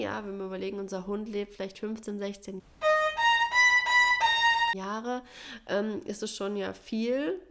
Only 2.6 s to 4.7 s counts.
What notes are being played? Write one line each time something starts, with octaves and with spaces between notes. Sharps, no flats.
D#5
A#5
B5
B5
A#5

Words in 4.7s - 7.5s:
Jahre, ähm, ist es schon ja viel